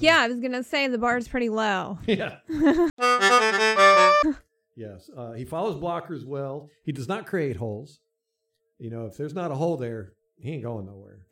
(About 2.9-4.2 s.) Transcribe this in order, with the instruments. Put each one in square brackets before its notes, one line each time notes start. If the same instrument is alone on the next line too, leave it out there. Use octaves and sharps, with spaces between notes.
[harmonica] B3
G3
B3
A3
G3
A3
[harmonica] G3 [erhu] D5
[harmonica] F#3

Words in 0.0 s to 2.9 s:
Yeah, I was gonna say the bar is pretty low. Yeah.